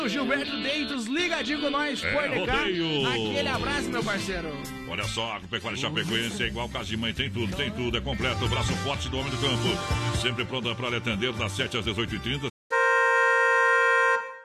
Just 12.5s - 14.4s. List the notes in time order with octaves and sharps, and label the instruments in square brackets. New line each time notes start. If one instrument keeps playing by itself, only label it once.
[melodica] A#4 C5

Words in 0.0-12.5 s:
O Gilberto Deitos ligadinho com nós. É, por rodeio. Aquele abraço, meu parceiro. Olha só, a Agropecuária Chapecoense é igual casa de mãe, tem tudo, tem tudo, é completo, o braço forte do homem do campo. Sempre pronta para lhe atender das 7 às 18h30,